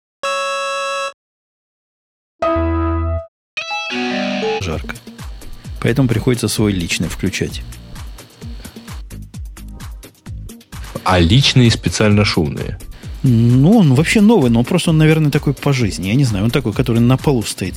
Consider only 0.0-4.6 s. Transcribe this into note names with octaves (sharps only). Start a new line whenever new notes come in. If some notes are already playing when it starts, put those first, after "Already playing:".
C#5 E6
E4 E5 D#6
E2
D#5 E5
G#5
G2 B3 C#4 F#4
D2 G3 D5 D#5
A4 G5 G#5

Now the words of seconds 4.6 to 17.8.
жарко. Поэтому приходится свой личный включать. А личные специально шумные? Ну, он вообще новый, но просто он, наверное, такой по жизни. Я не знаю, он такой, который на полу стоит,